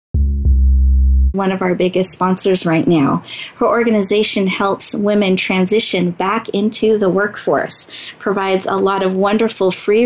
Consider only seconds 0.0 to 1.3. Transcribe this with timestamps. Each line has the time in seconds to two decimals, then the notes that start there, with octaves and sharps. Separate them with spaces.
0.14 C#2
0.45 C2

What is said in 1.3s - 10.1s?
one of our biggest sponsors right now. Her organization helps women transition back into the workforce, provides a lot of wonderful free